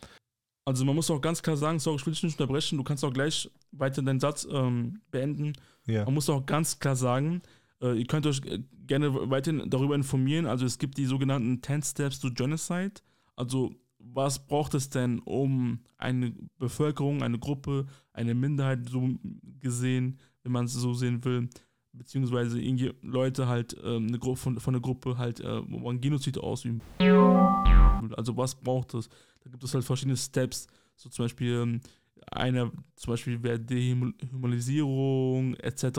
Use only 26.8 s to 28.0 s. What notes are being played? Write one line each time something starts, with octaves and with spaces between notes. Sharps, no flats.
F#3 G#4
B3 C5 C6
G3 G5 D6
F1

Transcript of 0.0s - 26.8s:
Also man muss auch ganz klar sagen, sorry, ich will dich nicht unterbrechen, du kannst auch gleich weiter deinen Satz ähm, beenden. Ja. Man muss auch ganz klar sagen, äh, ihr könnt euch äh, gerne weiterhin darüber informieren. Also es gibt die sogenannten 10 Steps to Genocide. Also was braucht es denn, um eine Bevölkerung, eine Gruppe, eine Minderheit so gesehen, wenn man es so sehen will, beziehungsweise Leute halt ähm, eine Gruppe von, von der Gruppe halt, äh, wo man Genozid ausüben